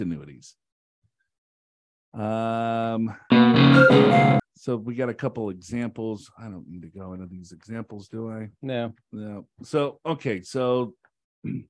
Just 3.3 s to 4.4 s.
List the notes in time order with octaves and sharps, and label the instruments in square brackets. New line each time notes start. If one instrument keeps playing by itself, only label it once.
[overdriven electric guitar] B2 [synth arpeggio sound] A#3
[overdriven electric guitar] F2 C#3
[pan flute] C5 [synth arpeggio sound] F6
[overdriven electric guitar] B1 A3 [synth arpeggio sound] C#3 G#3 B3 [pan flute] G#4
[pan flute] F5